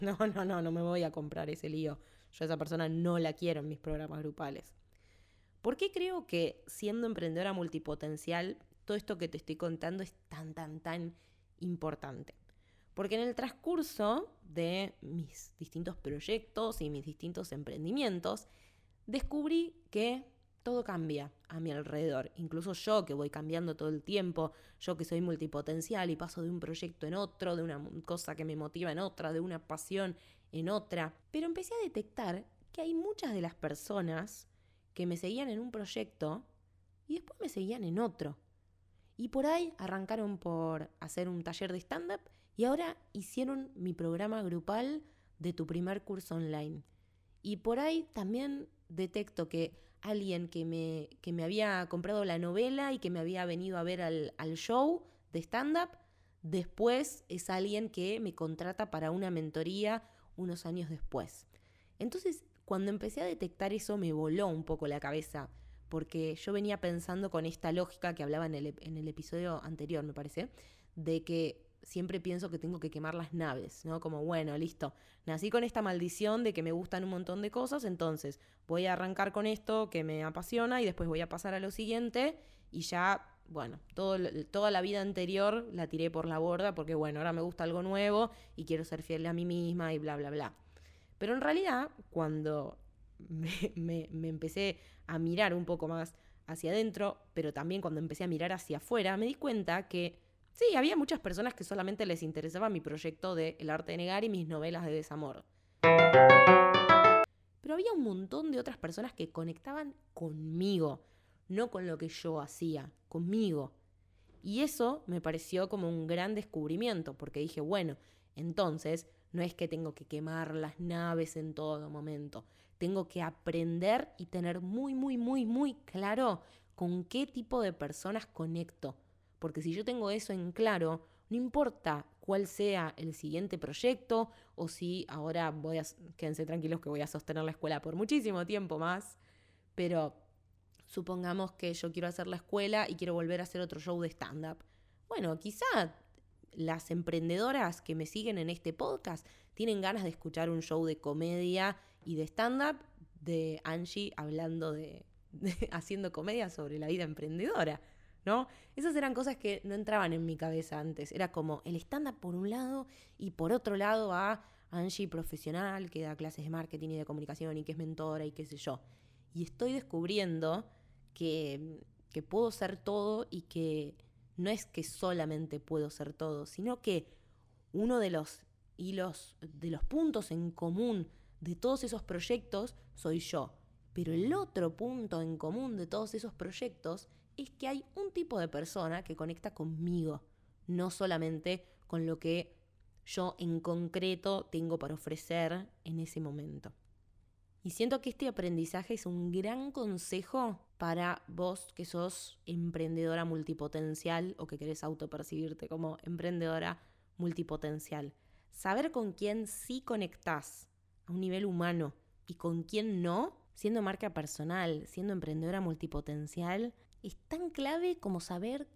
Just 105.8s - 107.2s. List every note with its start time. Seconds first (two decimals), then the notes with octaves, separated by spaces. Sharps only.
105.83 E3
105.98 F5
106.13 C3
106.30 C#5
106.47 F#3
106.74 D5
106.89 E4
107.04 A4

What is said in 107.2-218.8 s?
Pero había un montón de otras personas que conectaban conmigo, no con lo que yo hacía, conmigo. Y eso me pareció como un gran descubrimiento, porque dije, bueno, entonces no es que tengo que quemar las naves en todo momento, tengo que aprender y tener muy, muy, muy, muy claro con qué tipo de personas conecto. Porque si yo tengo eso en claro, no importa cuál sea el siguiente proyecto o si ahora voy a, quédense tranquilos que voy a sostener la escuela por muchísimo tiempo más, pero supongamos que yo quiero hacer la escuela y quiero volver a hacer otro show de stand-up. Bueno, quizá las emprendedoras que me siguen en este podcast tienen ganas de escuchar un show de comedia y de stand-up de Angie hablando de haciendo comedia sobre la vida emprendedora. Esas eran cosas que no entraban en mi cabeza antes. Era como el estándar por un lado y por otro lado a Angie profesional que da clases de marketing y de comunicación y que es mentora y qué sé yo. Y estoy descubriendo que, que puedo ser todo y que no es que solamente puedo ser todo, sino que uno de los hilos, de los puntos en común de todos esos proyectos soy yo. Pero el otro punto en común de todos esos proyectos es que hay un tipo de persona que conecta conmigo, no solamente con lo que yo en concreto tengo para ofrecer en ese momento. Y siento que este aprendizaje es un gran consejo para vos que sos emprendedora multipotencial o que querés autopercibirte como emprendedora multipotencial. Saber con quién sí conectás a un nivel humano y con quién no, siendo marca personal, siendo emprendedora multipotencial, es tan clave como saber